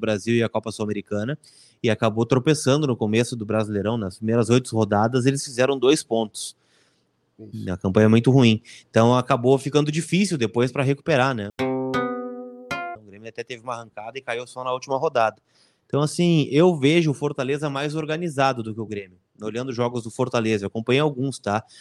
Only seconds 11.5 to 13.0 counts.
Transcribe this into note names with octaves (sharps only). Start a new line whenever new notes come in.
C3
B3
F4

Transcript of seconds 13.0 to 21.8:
O Grêmio até teve uma arrancada e caiu só na última rodada. Então, assim, eu vejo o Fortaleza mais organizado do que o Grêmio. Olhando os jogos do Fortaleza, eu acompanhei alguns, tá?